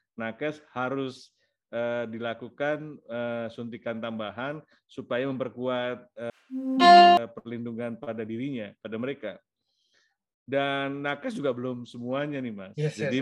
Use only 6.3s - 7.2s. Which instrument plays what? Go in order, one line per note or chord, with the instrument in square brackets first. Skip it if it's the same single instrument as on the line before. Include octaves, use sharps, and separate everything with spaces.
[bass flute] C4
[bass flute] G3 [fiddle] F4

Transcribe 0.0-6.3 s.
nakes harus eh, dilakukan eh, suntikan tambahan supaya memperkuat